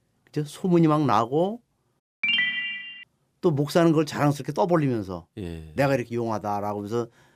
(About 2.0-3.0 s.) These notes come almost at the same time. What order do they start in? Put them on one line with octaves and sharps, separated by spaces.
D7 F7 G7 B6